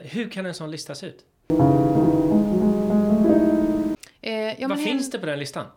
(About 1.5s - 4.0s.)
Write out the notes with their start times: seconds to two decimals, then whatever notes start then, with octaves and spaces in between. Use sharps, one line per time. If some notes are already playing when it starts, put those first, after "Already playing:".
Already playing: D#3 E3
1.59 C#3
1.95 D#3
2.02 E3
2.31 G#3
2.51 F#3
2.61 G#3
2.90 G#3
3.09 A3
3.24 E4
3.29 D#4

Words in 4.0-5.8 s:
Eh, ja, Vad finns det på den listan?